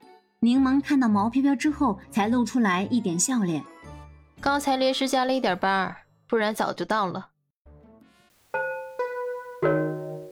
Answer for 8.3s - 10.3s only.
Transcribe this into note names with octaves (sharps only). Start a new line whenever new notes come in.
C5 A5
B4
D#3 F#4 A#4 C#5